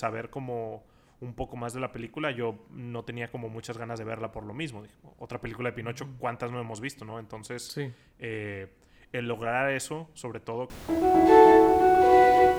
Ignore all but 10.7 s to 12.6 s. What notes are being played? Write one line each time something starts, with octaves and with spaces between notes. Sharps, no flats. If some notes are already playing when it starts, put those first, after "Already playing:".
E4
F#4
E4
F#4 A4
E4
F#4
F#4
F#4
B4
F#4
F#4
F#4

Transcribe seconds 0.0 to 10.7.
saber como un poco más de la película, yo no tenía como muchas ganas de verla por lo mismo. Otra película de Pinocho, ¿cuántas no hemos visto, no? Entonces, eh, el lograr eso, sobre todo